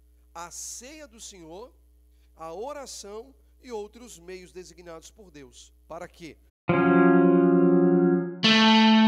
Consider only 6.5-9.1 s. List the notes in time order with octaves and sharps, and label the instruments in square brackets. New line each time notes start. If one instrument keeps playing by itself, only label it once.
[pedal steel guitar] F3 F#3 C#4
[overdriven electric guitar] A3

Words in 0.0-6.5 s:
a ceia do Senhor, a oração e outros meios designados por Deus. Para quê?